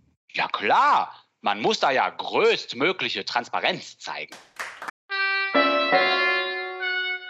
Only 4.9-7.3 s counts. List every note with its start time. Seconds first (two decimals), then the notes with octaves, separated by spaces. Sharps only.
5.11 G4
5.54 C#4 F4 D5 E5
5.92 F4 F#4 C#5
6.81 F#5